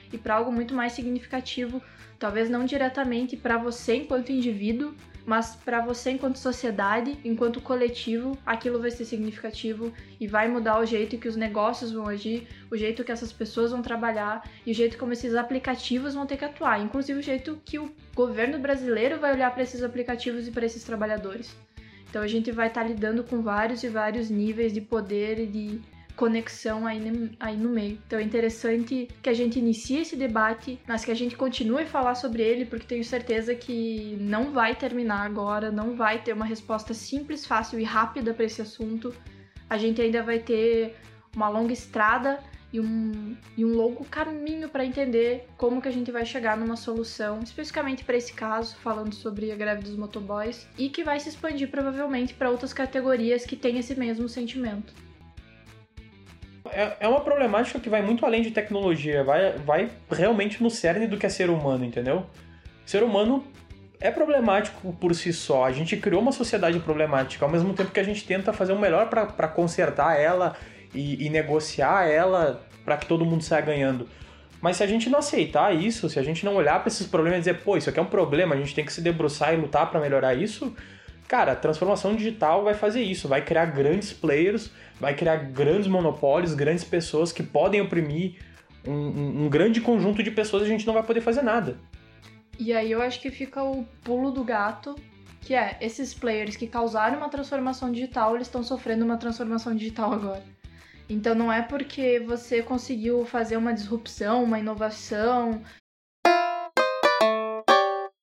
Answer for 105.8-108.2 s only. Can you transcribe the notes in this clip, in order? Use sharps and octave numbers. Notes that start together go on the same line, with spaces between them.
E4 F4
C5 D#5
B4 D5
A3
G4 C#5 D5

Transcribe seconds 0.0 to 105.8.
e para algo muito mais significativo, talvez não diretamente para você enquanto indivíduo, mas para você enquanto sociedade, enquanto coletivo, aquilo vai ser significativo e vai mudar o jeito que os negócios vão agir, o jeito que essas pessoas vão trabalhar e o jeito como esses aplicativos vão ter que atuar, inclusive o jeito que o governo brasileiro vai olhar para esses aplicativos e para esses trabalhadores. Então a gente vai estar tá lidando com vários e vários níveis de poder e de conexão aí, aí no meio. Então é interessante que a gente inicie esse debate, mas que a gente continue a falar sobre ele, porque tenho certeza que não vai terminar agora, não vai ter uma resposta simples, fácil e rápida para esse assunto. A gente ainda vai ter uma longa estrada e um, e um longo caminho para entender como que a gente vai chegar numa solução, especificamente para esse caso, falando sobre a greve dos motoboys, e que vai se expandir provavelmente para outras categorias que têm esse mesmo sentimento é, é uma problemática que vai muito além de tecnologia, vai, vai realmente no cerne do que é ser humano, entendeu? Ser humano é problemático por si só. A gente criou uma sociedade problemática, ao mesmo tempo que a gente tenta fazer o melhor para consertar ela e, e negociar ela para que todo mundo saia ganhando. Mas se a gente não aceitar isso, se a gente não olhar para esses problemas e dizer, pô, isso aqui é um problema, a gente tem que se debruçar e lutar para melhorar isso, Cara, a transformação digital vai fazer isso, vai criar grandes players, vai criar grandes monopólios, grandes pessoas que podem oprimir um, um, um grande conjunto de pessoas e a gente não vai poder fazer nada. E aí eu acho que fica o pulo do gato, que é esses players que causaram uma transformação digital, eles estão sofrendo uma transformação digital agora. Então não é porque você conseguiu fazer uma disrupção, uma inovação,